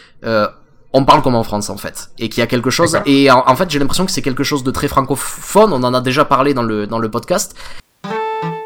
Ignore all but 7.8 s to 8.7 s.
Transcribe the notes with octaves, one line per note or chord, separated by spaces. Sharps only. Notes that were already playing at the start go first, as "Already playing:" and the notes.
G3
A3 A4
E3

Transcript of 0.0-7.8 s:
euh, on parle comme en France en fait et qu'il y a quelque chose et en, en fait j'ai l'impression que c'est quelque chose de très francophone on en a déjà parlé dans le dans le podcast